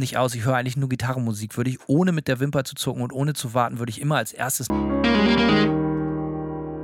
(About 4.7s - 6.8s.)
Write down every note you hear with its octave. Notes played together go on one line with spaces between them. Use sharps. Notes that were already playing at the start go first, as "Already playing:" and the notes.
Already playing: C#2 D#4
C#4
A#3
G3 G#3
A#3
A#3
D#3 G#3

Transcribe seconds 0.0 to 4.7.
nicht aus, ich höre eigentlich nur Gitarrenmusik, würde ich ohne mit der Wimper zu zucken und ohne zu warten, würde ich immer als erstes